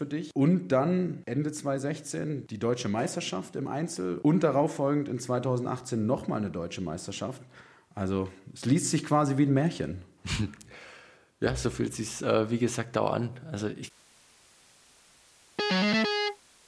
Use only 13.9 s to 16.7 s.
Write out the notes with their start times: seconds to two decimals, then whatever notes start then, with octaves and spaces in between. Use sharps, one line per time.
15.59 G#4
15.71 F#3
15.82 G#3
15.93 A3
16.05 G#4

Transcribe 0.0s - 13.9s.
dich. Und dann Ende 2016 die deutsche Meisterschaft im Einzel und darauf folgend in 2018 nochmal eine deutsche Meisterschaft. Also es liest sich quasi wie ein Märchen. Ja, so fühlt es sich äh, wie gesagt auch an. Also ich